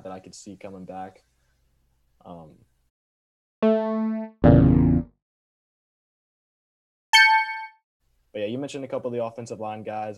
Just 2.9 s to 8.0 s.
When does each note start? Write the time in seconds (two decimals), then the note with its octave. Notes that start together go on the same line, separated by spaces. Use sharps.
3.62 A3
4.44 G1 E2 A#2 C#3
7.13 A5 G6 C#7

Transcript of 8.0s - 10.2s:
but yeah, you mentioned a couple of the offensive line guys.